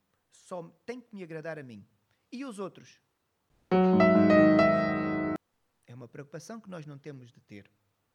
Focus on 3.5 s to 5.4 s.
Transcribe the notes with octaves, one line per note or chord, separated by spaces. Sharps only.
F#3
G#2
E5
G#2
D#5
D#3
D#3 E5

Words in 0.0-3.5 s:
só tem que me agradar a mim. E os outros?